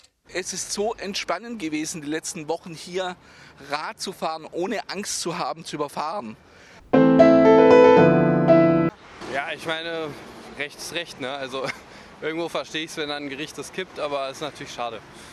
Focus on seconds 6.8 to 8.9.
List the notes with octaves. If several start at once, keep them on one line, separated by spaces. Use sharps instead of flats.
E3 A3 C4 C5
E4 E5
A4
B4
B4
A4
D3 F3 B3 E4 B4
E4 E5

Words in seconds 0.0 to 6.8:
Es ist so entspannend gewesen, die letzten Wochen hier Rad zu fahren, ohne Angst zu haben, zu überfahren.